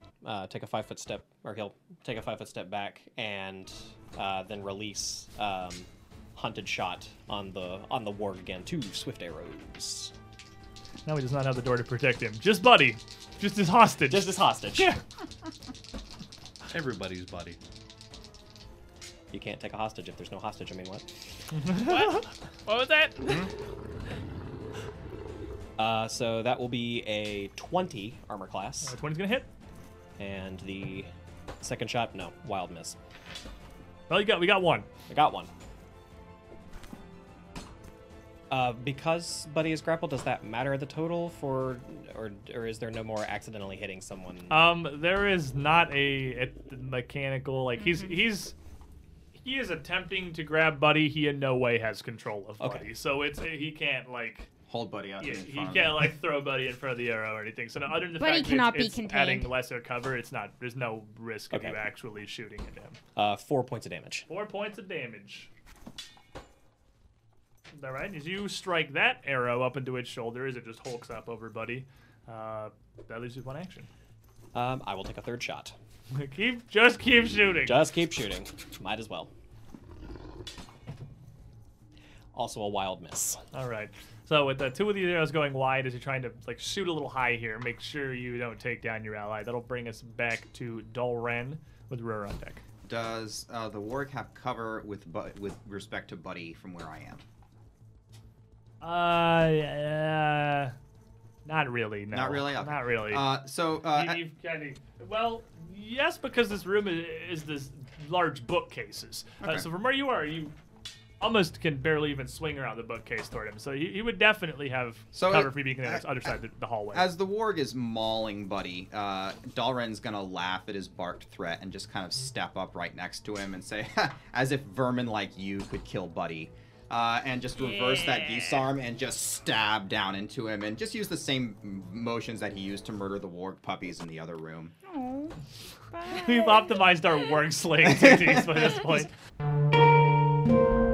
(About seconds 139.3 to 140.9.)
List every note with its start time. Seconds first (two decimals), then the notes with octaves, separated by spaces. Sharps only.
139.40 D3
139.73 D3 A#4
140.46 A#3 C5
140.71 F#1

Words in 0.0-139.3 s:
uh, take a five foot step, or he'll take a five foot step back and uh, then release um, hunted shot on the on the warg again. Two swift arrows, Now he does not have the door to protect him. Just Buddy. Just his hostage. just as hostage. yeah. Everybody's buddy. You can't take a hostage if there's no hostage. I mean, what? What? What was that? Uh, so that will be a 20 armor class, Uh, 20's gonna hit. and the second shot, no, wild miss. Well, you got we got one. I got one. Uh, because Buddy is grappled, does that matter the total for, or or is there no more accidentally hitting someone? Um, there is not a, a mechanical like he's Mm-hmm. he's he is attempting to grab Buddy. He in no way has control of Okay. Buddy, so it's he can't like Hold Buddy out yeah, in he of can't him. like throw Buddy in front of the arrow or anything. So no, other than the Buddy fact cannot that be it's, contained. adding lesser cover, it's not. There's no risk of you actually shooting at him. Uh, four points of damage. Four points of damage. All right, as you strike that arrow up into its shoulder, as it just hulks up over Buddy, uh, that leaves you with one action. Um, I will take a third shot. keep, just keep shooting. Just keep shooting. Might as well. Also a wild miss. All right. So with the two of these arrows going wide, as you're trying to like shoot a little high here, make sure you don't take down your ally. That'll bring us back to Dulren with Rur on deck. Does uh, the warg have cover with bu- with respect to Buddy from where I am? Uh, uh not really. No. Not really? Okay. Not really. Uh, so uh, You- you've kind of well, yes, because this room is, is this large bookcases. Uh, Okay. so from where you are, you almost can barely even swing around the bookcase toward him. So he, he would definitely have So cover it- for being on the uh, other side of the, the hallway. As the warg is mauling Buddy, uh, Dalren's gonna laugh at his barked threat and just kind of step up right next to him and say, as if vermin like you could kill Buddy. Uh, and just reverse that Yeah. guisarme and just stab down into him and just use the same motions that he used to murder the warg puppies in the other room. Oh. We've optimized our warg slaying techniques by this point.